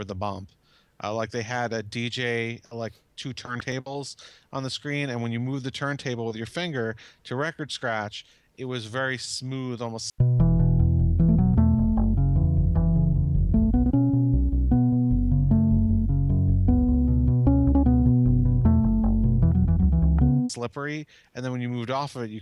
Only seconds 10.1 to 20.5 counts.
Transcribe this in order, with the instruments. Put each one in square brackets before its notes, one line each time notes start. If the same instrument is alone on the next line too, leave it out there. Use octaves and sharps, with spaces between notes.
[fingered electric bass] B2
E1 E3
B2
E2
E1
E1 E3
A3
B2 F#3
E2 A3
E1
F#1
C#3
E2
F#1
F#1 E3
C#3
E2
F#1
B1 A3
B1 B3
B3
B2 C#4
B2
B1
B1
B2 B3
B2
F#1
C#3
F#2 A3
F#1
F#1
C#3
F#2
F#1
C#2 B3
C#2
B2
B2
C#2 C#4
C#2
C#4
B2 B3
B2
F#1
B2
E2 A3
F#1
F#1
B2
E2 E3
F#3
F#1
E3
C#2 F#3
E3
C#2
C#3 B3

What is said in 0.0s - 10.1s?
the bump. Uh, like they had a DJ, like two turntables on the screen, and when you move the turntable with your finger to record scratch, it was very smooth, almost